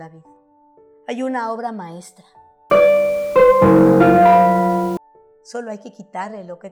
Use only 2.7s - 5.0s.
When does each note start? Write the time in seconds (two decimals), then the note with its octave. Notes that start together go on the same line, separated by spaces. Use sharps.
2.71 D5
3.36 C5
3.61 F#1
4.00 F4
4.25 B5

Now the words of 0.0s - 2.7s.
David. Hay una obra maestra.